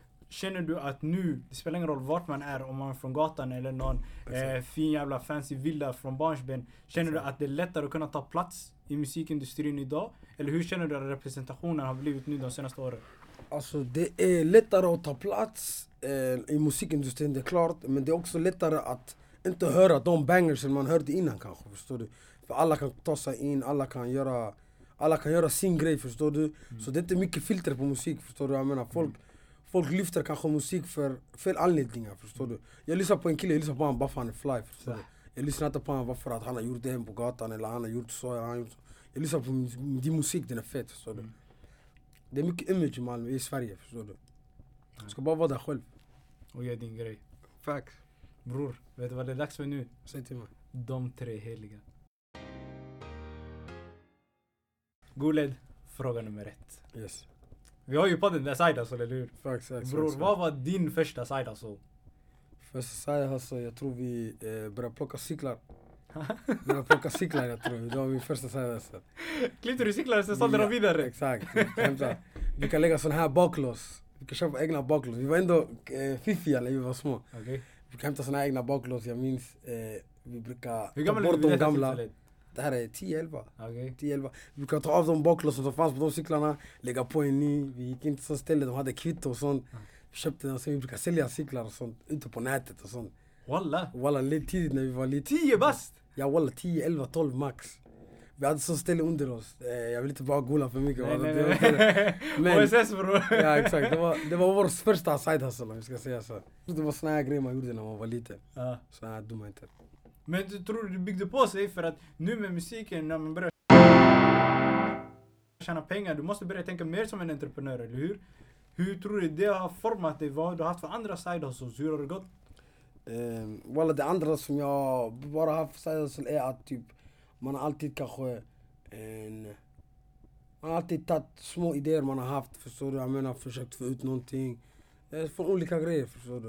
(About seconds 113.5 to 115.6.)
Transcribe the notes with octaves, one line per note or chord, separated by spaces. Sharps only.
C2 F2 A2 F3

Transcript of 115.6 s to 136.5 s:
tjäna pengar, du måste börja tänka mer som en entreprenör, eller hur? Hur tror du det har format dig? Vad du har haft för andra side hustles? Hur har det gått? Um, walla det andra som jag bara haft side hustle är att typ man har alltid kanske en... Man har alltid tagit små idéer man har haft, förstår du? Jag menar försökt få ut någonting. Eh, Från olika grejer förstår du.